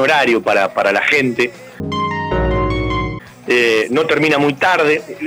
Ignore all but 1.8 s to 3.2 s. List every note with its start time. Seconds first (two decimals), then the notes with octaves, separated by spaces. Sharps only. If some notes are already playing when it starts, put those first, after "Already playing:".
Already playing: F#2 D#3 G#3
1.92 C6
2.11 A#5
2.31 A#1 G#2 D#3 F#3 A#5
2.51 C6
2.70 C#6
2.90 C6